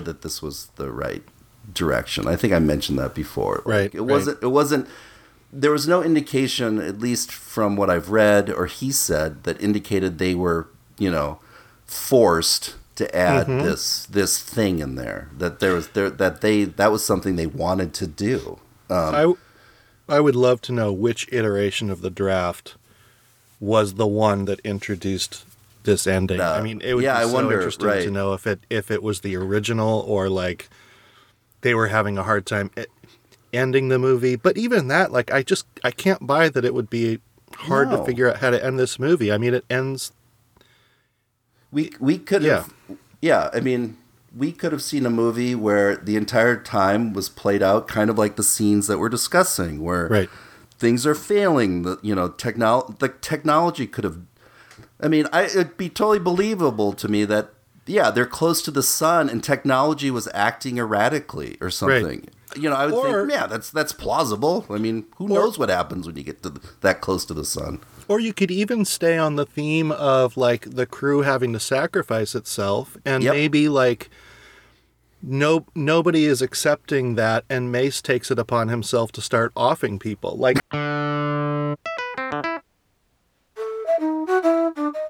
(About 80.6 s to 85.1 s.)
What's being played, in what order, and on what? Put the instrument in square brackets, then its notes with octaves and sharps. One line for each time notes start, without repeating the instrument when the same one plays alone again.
[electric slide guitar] D3
[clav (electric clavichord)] E5
B4
C4
D3
E4
[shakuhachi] A4
E5
D#4
F#4
E4
D4
D#5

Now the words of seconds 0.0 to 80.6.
that this was the right direction. I think I mentioned that before. Like, Right, It wasn't it wasn't there was no indication at least from what I've read or he said that indicated they were, you know, forced to add Mm-hmm. this this thing in there. That there was there that they that was something they wanted to do. Um, I I would love to know which iteration of the draft was the one that introduced this ending. Uh, I mean, it would yeah, be I so wonder, interesting right. to know if it if it was the original or like they were having a hard time ending the movie. But even that, like, I just I can't buy that it would be hard No. to figure out how to end this movie. I mean, it ends. We we could have yeah, I mean we could have seen a movie where the entire time was played out kind of like the scenes that we're discussing where Right. things are failing the you know technol the technology could have I mean I it'd be totally believable to me that yeah, they're close to the sun, and technology was acting erratically or something. Right. You know, I would or, think, yeah, that's that's plausible. I mean, who or, knows what happens when you get to the, that close to the sun? Or you could even stay on the theme of like the crew having to sacrifice itself, and yep. maybe like no nobody is accepting that and mace takes it upon himself to start offing people like